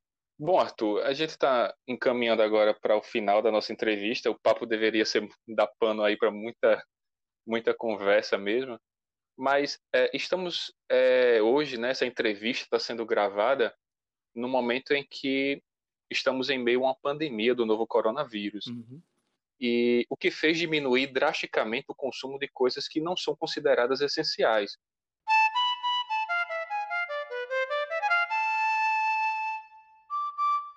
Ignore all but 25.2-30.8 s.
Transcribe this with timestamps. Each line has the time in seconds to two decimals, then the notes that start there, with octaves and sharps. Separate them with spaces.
25.28 A5
25.55 B5
25.83 B5
26.09 A5
26.29 F5
26.49 E5
26.70 G#5
26.90 F5
27.09 D5
27.30 B4
27.49 C5
27.69 D5
27.90 E5
28.01 G#5
28.10 F5
28.30 A5
30.11 D6
30.37 D6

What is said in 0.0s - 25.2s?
Bom, Arthur, a gente está encaminhando agora para o final da nossa entrevista. O papo deveria ser dar pano aí para muita, muita conversa mesmo. Mas é, estamos é, hoje, né, essa entrevista está sendo gravada no momento em que estamos em meio a uma pandemia do novo coronavírus. Uhum. E o que fez diminuir drasticamente o consumo de coisas que não são consideradas essenciais.